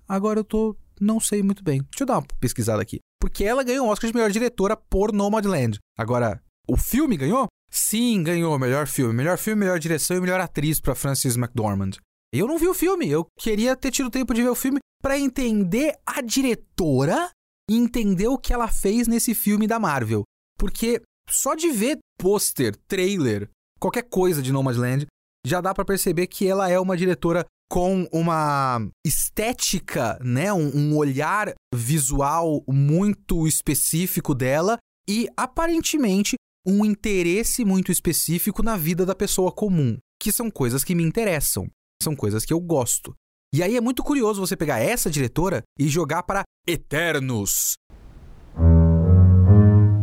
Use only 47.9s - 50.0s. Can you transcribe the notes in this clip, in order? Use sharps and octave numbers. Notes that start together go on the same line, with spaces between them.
E2
F#2
G#2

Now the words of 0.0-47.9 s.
Agora eu tô não sei muito bem. Deixa eu dar uma pesquisada aqui. Porque ela ganhou o Oscar de melhor diretora por Nomadland. Agora, o filme ganhou? Sim, ganhou melhor filme. Melhor filme, melhor direção e melhor atriz para Frances McDormand. Eu não vi o filme. Eu queria ter tido tempo de ver o filme para entender a diretora e entender o que ela fez nesse filme da Marvel. Porque só de ver pôster, trailer, qualquer coisa de Nomadland, já dá para perceber que ela é uma diretora com uma estética, né, um, um olhar visual muito específico dela e aparentemente um interesse muito específico na vida da pessoa comum, que são coisas que me interessam, são coisas que eu gosto. E aí é muito curioso você pegar essa diretora e jogar para Eternos,